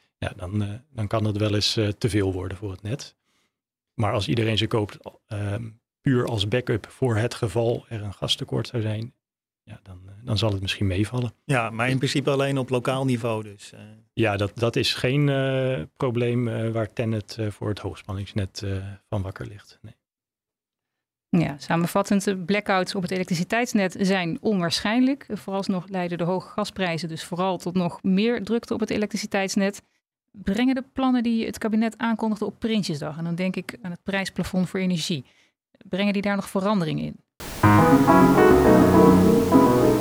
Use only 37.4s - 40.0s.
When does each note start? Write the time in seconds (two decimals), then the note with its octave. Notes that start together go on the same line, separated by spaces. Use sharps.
37.63 G#2
37.78 E3 B3
37.92 C#3
38.07 F#3 C#4 E4
38.21 C#3
38.35 G#3 D#4 F#4 A4
38.50 C#2
38.64 B2 F#3 A3 D#4
38.79 F#2
38.94 D#3 F#3 A3 E4
39.07 F#2
39.22 D#3 A3
39.36 F#2
39.52 C#3 G#3 B3 E4
39.66 B2
39.80 G#3 D#4 A4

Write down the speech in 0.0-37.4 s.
ja, dan, dan kan dat wel eens te veel worden voor het net. Maar als iedereen ze koopt puur als backup voor het geval er een gastekort zou zijn, ja, dan, eh, dan zal het misschien meevallen. Ja, maar in principe alleen op lokaal niveau dus. Uh... Ja, dat, dat is geen uh, probleem uh, waar Tennet voor het hoogspanningsnet van wakker ligt. Nee. Ja, samenvattend, blackouts op het elektriciteitsnet zijn onwaarschijnlijk. Vooralsnog leiden de hoge gasprijzen dus vooral tot nog meer drukte op het elektriciteitsnet. Brengen de plannen die het kabinet aankondigde op Prinsjesdag, en dan denk ik aan het prijsplafond voor energie, brengen die daar nog verandering in?